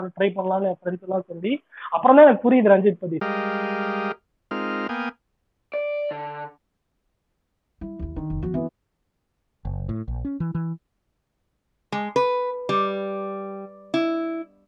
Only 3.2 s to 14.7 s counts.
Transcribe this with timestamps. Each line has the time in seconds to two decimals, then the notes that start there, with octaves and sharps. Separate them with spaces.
3.21 G3 G#3 G4 A#4 D#5 F5
4.51 G#3 C4 D#4 F4 A#4 F6
4.89 A#3 B3 F5 G5 G#5 D#6
5.74 D5
6.11 D3
7.81 G3 E4
7.99 D#2 D#3
8.16 D3 D#3
8.30 F1
8.43 F3 B3 F#4
8.54 D3 E3 B3
9.65 F#1
9.89 A2
10.08 A#1
10.25 C#4
10.40 E3
10.55 E3
11.92 G#3
12.16 B4
12.69 G3
13.94 E4